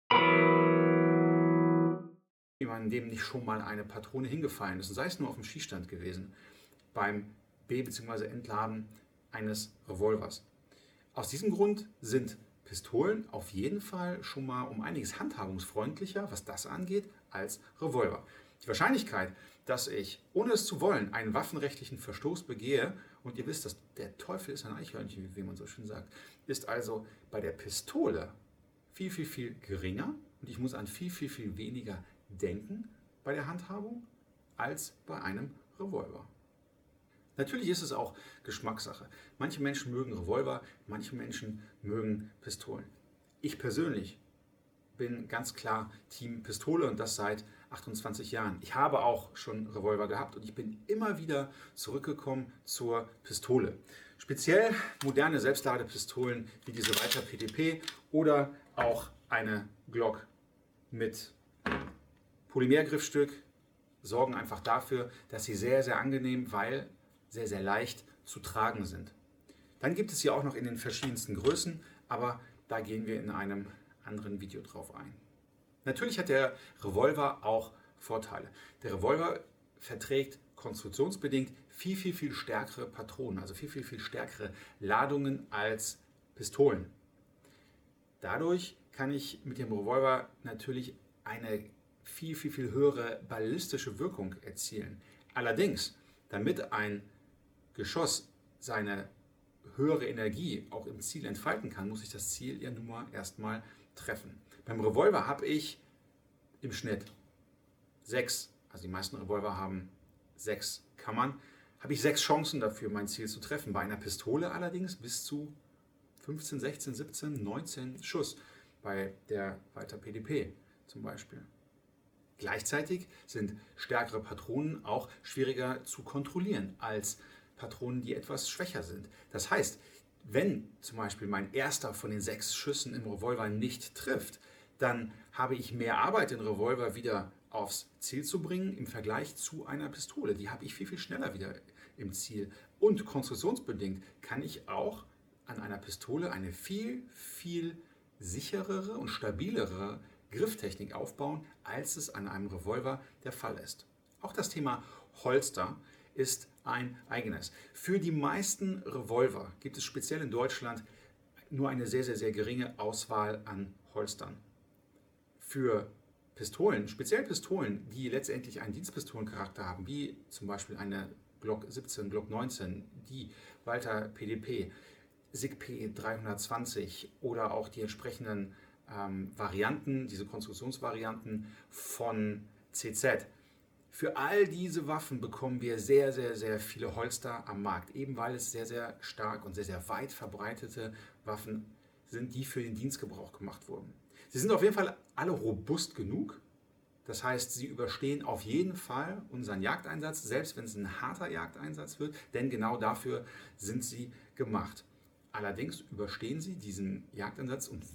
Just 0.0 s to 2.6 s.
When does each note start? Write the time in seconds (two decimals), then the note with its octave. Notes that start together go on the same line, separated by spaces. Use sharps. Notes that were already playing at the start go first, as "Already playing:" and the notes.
0.11 E3 F#3 B3 A#4 B5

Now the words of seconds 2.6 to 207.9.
jemanden, dem nicht schon mal eine Patrone hingefallen ist. Und sei es nur auf dem Schießstand gewesen. Beim B- bzw. Entladen eines Revolvers. Aus diesem Grund sind Pistolen auf jeden Fall schon mal um einiges handhabungsfreundlicher, was das angeht, als Revolver. Die Wahrscheinlichkeit, dass ich, ohne es zu wollen, einen waffenrechtlichen Verstoß begehe, und ihr wisst, dass der Teufel ist ein Eichhörnchen, wie man so schön sagt, ist also bei der Pistole viel, viel, viel geringer und ich muss an viel, viel, viel weniger denken bei der Handhabung als bei einem Revolver. Natürlich ist es auch Geschmackssache. Manche Menschen mögen Revolver, manche Menschen mögen Pistolen. Ich persönlich bin ganz klar Team Pistole und das seit 28 Jahren. Ich habe auch schon Revolver gehabt und ich bin immer wieder zurückgekommen zur Pistole. Speziell moderne Selbstladepistolen wie diese Walter PDP oder auch eine Glock mit Polymergriffstück sorgen einfach dafür, dass sie sehr, sehr angenehm, weil sehr, sehr leicht zu tragen sind. Dann gibt es hier auch noch in den verschiedensten Größen, aber da gehen wir in einem anderen Video drauf ein. Natürlich hat der Revolver auch Vorteile. Der Revolver verträgt konstruktionsbedingt viel, viel, viel stärkere Patronen, also viel, viel, viel stärkere Ladungen als Pistolen. Dadurch kann ich mit dem Revolver natürlich eine viel, viel, viel höhere ballistische Wirkung erzielen. Allerdings, damit ein Geschoss seine höhere Energie auch im Ziel entfalten kann, muss ich das Ziel ja nun mal erstmal treffen. Beim Revolver habe ich im Schnitt sechs, also die meisten Revolver haben sechs Kammern, habe ich sechs Chancen dafür, mein Ziel zu treffen. Bei einer Pistole allerdings bis zu 15, 16, 17, 19 Schuss. Bei der Walter PDP zum Beispiel. Gleichzeitig sind stärkere Patronen auch schwieriger zu kontrollieren als Patronen, die etwas schwächer sind. Das heißt, wenn zum Beispiel mein erster von den sechs Schüssen im Revolver nicht trifft, dann habe ich mehr Arbeit, den Revolver wieder aufs Ziel zu bringen im Vergleich zu einer Pistole. Die habe ich viel, viel schneller wieder im Ziel. Und konstruktionsbedingt kann ich auch an einer Pistole eine viel, viel sicherere und stabilere Grifftechnik aufbauen, als es an einem Revolver der Fall ist. Auch das Thema Holster ist ein eigenes. Für die meisten Revolver gibt es speziell in Deutschland nur eine sehr, sehr, sehr geringe Auswahl an Holstern. Für Pistolen, speziell Pistolen, die letztendlich einen Dienstpistolencharakter haben, wie zum Beispiel eine Glock 17, Glock 19, die Walter PDP, SIG P 320 oder auch die entsprechenden ähm, Varianten, diese Konstruktionsvarianten von CZ, für all diese Waffen bekommen wir sehr, sehr, sehr viele Holster am Markt, eben weil es sehr, sehr stark und sehr, sehr weit verbreitete Waffen sind, die für den Dienstgebrauch gemacht wurden. Sie sind auf jeden Fall alle robust genug. Das heißt, sie überstehen auf jeden Fall unseren Jagdeinsatz, selbst wenn es ein harter Jagdeinsatz wird, denn genau dafür sind sie gemacht. Allerdings überstehen sie diesen Jagdeinsatz und